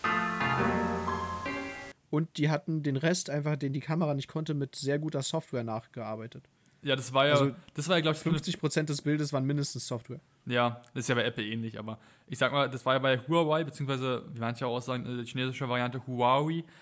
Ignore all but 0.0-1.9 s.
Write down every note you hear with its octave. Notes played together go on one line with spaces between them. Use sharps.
F3 A3 F4 D#6
F1 C#3 A3 F4
F2 F#3 G3 A3 A#3
C6 G#6
C#4 G4 C7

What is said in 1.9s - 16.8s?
und die hatten den Rest einfach, den die Kamera nicht konnte, mit sehr guter Software nachgearbeitet. Ja, das war ja, Also, das war ja, glaube ich, 50% des Bildes waren mindestens Software. Ja, das ist ja bei Apple ähnlich, aber ich sag mal, das war ja bei Huawei, beziehungsweise, wie manche auch sagen, äh, die chinesische Variante Huawei